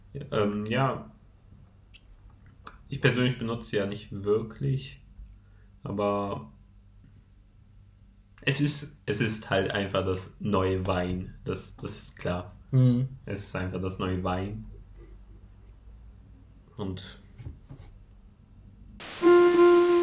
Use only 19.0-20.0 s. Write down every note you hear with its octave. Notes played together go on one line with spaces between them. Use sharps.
F4
F4